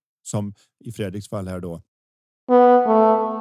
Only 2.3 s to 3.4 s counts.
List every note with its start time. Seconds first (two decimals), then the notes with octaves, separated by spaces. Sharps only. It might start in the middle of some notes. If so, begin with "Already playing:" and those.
2.50 B3
2.87 A3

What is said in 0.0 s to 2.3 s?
Som i Fredriks fall här då.